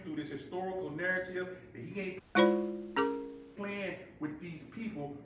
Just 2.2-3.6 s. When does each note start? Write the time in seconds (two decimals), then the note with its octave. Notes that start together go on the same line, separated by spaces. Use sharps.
2.35 G#3 E4 F4 C5 D5 B5
2.96 C#4 G#4 A#4 D6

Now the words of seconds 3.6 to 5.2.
playing with these people